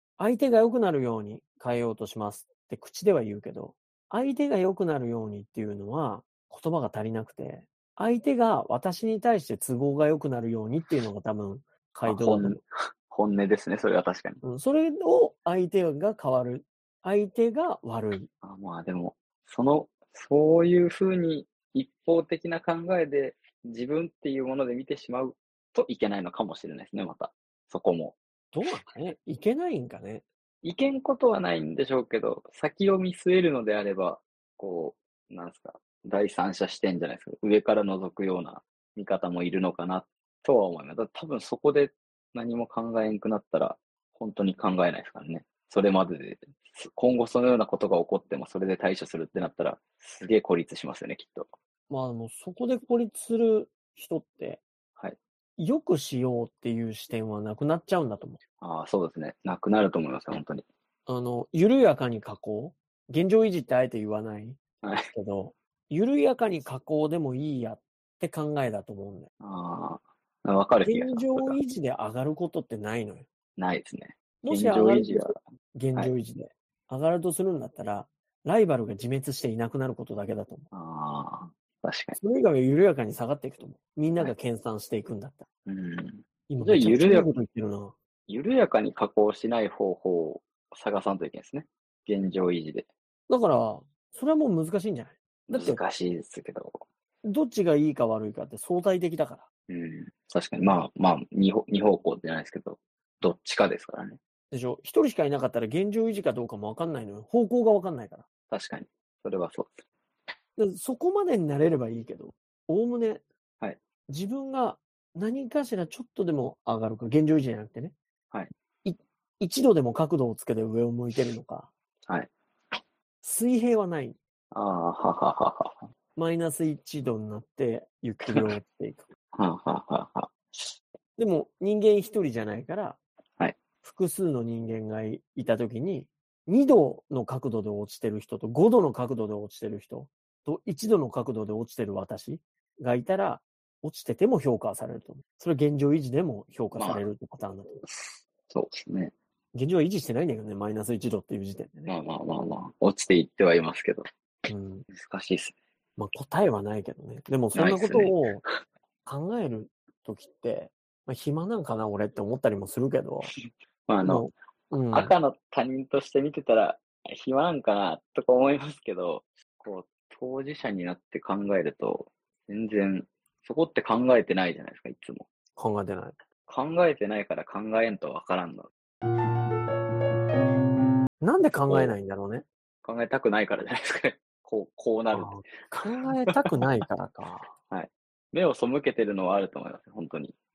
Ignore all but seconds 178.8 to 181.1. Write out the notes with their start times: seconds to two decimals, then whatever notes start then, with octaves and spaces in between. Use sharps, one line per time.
179.02 A#2 F#5
179.18 A5
179.24 A#2
179.35 F#5
179.46 A#2 A4
179.67 A#2 C#5
179.89 A#2
180.01 C#5
180.11 A#2
180.29 D#5
180.33 C3 C#5
180.55 C3
180.77 C3